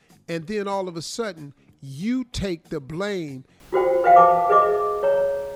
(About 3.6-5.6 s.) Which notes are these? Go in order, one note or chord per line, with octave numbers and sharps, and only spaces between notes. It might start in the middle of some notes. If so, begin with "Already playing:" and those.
F4 F#4 C5 G5
B4 C5 E5 F5 G5
B4 A5 D6
G#4 B4 D#5 E5 D6
C#5 A#5